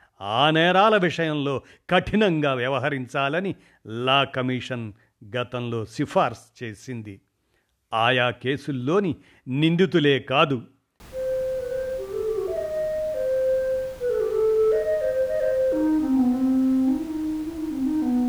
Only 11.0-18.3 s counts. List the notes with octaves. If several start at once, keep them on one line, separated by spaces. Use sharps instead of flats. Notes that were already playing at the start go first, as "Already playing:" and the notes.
C5
B4
C5
G4
A4
G4
F#4
E5
D#5
C5
B4
A4
G4
A4
A4
D#5
D#5
C5
C5
D#5
C5
D#4
C4
B3
C4
D#4
E4
D#4
E4
D#4
C4
D#4
B3